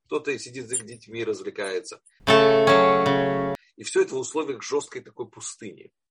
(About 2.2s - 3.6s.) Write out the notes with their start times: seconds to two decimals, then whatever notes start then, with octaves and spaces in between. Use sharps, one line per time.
2.27 C#3 A3 A4
2.67 F#3 C#4
3.06 C#3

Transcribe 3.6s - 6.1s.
И все это в условиях жесткой такой пустыни.